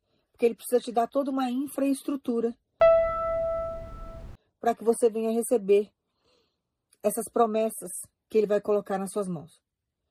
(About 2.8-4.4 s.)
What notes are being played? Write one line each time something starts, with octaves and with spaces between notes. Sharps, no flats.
E5